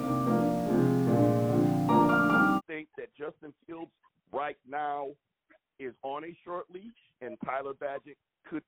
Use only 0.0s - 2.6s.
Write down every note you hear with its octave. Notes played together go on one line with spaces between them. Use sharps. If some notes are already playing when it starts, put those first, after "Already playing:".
Already playing: C3 D#3 A#3 D4 D6
F3 A#3 D4
C3 F3 G#3
A#2 G#3 D4
D3 F3 C4
F3 A#3 D4 A#5 D6
D6 F6
D#3 G3 C4 D6 F6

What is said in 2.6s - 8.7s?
think that Justin Fields right now is on a short leash and Tyler Bagent could